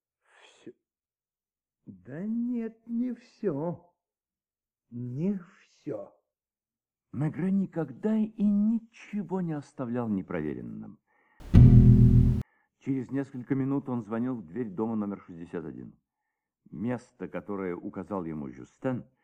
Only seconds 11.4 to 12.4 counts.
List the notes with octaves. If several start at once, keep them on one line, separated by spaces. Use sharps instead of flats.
E1 A#1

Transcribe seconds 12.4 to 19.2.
Через несколько минут он звонил в дверь дома номер 61. Место, которое указал ему Жюстен,